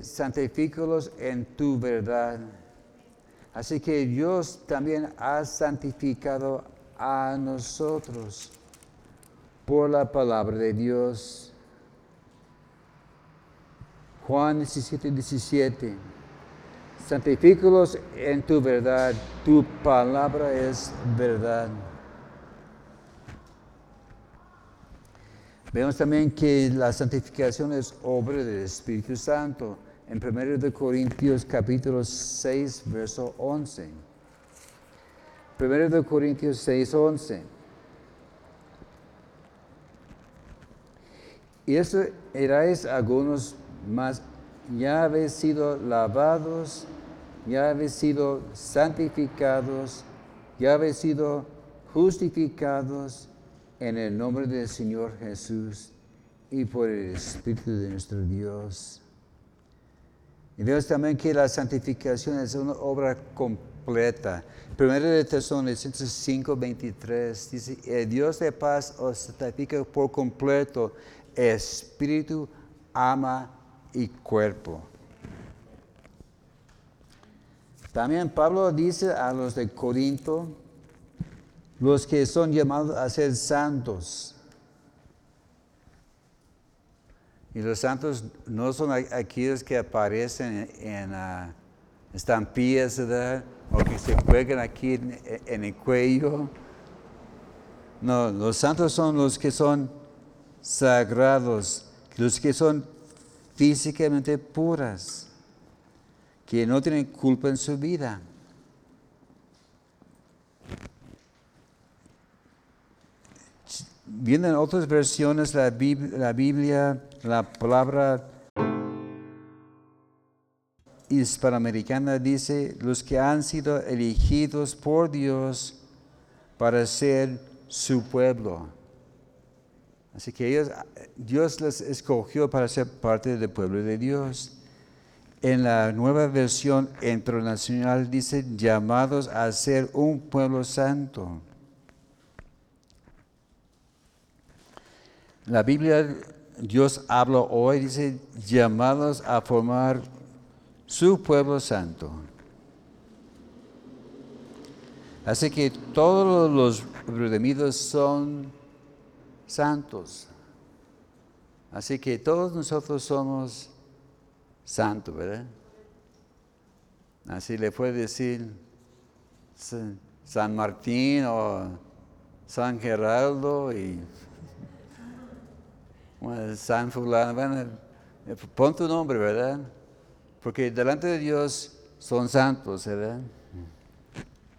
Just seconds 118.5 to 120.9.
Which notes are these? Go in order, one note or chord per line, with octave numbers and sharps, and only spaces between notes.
G#2 C3 A3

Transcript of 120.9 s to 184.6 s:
hispanoamericana dice, los que han sido elegidos por Dios para ser su pueblo. Así que ellos, Dios les escogió para ser parte del pueblo de Dios. En la nueva versión internacional dice llamados a ser un pueblo santo. La Biblia Dios habla hoy, dice, llamados a formar su pueblo santo. Así que todos los redimidos son santos. Así que todos nosotros somos santos, ¿verdad? Así le puede decir San Martín o San Geraldo y San fulano, bueno, pon tu nombre, ¿verdad? Porque delante de Dios son santos, ¿verdad?